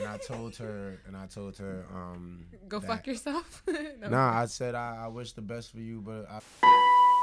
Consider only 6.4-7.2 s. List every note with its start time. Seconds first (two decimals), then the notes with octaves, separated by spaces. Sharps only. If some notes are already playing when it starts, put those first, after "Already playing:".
6.63 B5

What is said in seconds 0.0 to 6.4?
I told her, and I told her, um, Go that- fuck yourself. no. Nah, I said I, I wish the best for you, but I